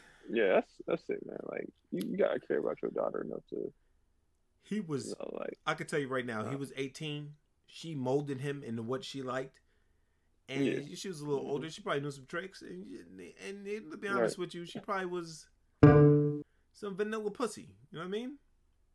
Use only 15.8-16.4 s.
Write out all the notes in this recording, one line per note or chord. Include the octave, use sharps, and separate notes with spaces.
D3